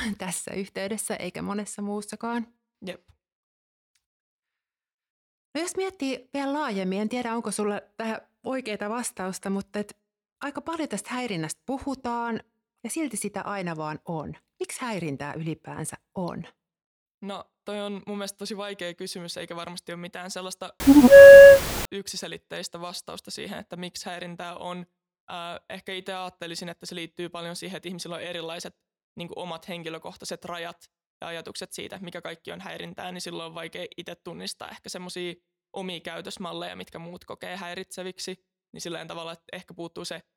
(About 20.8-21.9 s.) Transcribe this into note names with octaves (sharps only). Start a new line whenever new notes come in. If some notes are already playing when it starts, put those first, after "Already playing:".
C#4
D4
B3
C#5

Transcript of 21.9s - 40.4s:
yksiselitteistä vastausta siihen, että miksi häirintää on. Äh, ehkä itse ajattelisin, että se liittyy paljon siihen, että ihmisillä on erilaiset niin omat henkilökohtaiset rajat ja ajatukset siitä, mikä kaikki on häirintää, niin silloin on vaikea itse tunnistaa ehkä semmoisia omia käytösmalleja, mitkä muut kokee häiritseviksi, niin silleen tavalla, että ehkä puuttuu se